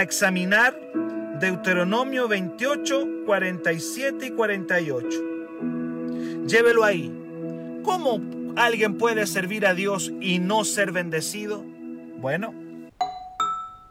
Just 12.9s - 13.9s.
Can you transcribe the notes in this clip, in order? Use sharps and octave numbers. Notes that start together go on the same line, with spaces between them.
F#5
E6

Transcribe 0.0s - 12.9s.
examinar Deuteronomio 28, 47 y 48. Llévelo ahí. ¿Cómo alguien puede servir a Dios y no ser bendecido? Bueno,